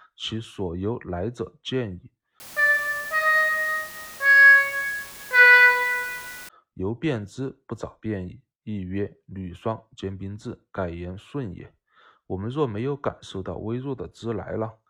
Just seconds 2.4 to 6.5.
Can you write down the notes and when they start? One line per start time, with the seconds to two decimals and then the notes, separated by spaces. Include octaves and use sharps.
2.57 D5
3.12 D#5
4.22 C#5
5.33 B4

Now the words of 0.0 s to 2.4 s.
其所由来者见矣。”